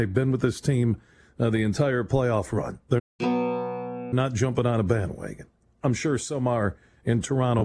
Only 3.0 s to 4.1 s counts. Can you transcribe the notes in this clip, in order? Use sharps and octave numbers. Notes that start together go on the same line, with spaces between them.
B2 F#3 B3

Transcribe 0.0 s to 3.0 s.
they've been with this team uh, the entire playoff run. They're